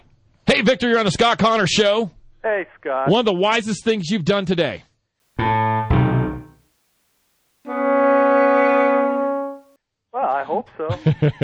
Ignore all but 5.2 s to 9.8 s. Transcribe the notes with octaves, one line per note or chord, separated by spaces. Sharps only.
A2
B1 C3 D#3
B3 C#4